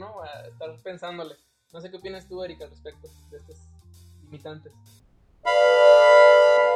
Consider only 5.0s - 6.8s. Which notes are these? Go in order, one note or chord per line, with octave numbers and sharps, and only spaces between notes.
A4 B4 D5 F5 B5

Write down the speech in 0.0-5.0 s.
¿no? A estar pensándole. No sé qué opinas tú, Erika, al respecto de estos limitantes.